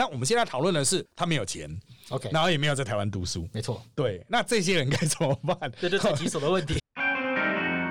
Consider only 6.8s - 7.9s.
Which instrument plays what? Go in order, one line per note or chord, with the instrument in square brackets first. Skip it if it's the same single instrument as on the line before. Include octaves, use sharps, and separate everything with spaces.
[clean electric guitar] B3 C#4 F5 G5
C4 C5
G3 A3 D#4 G4 A4 A#4
F2 D#4 F#4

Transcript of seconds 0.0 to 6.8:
那我们现在讨论的是他没有钱，OK，然后也没有在台湾读书，没错。对，那这些人该怎么办？这就最棘手的问题。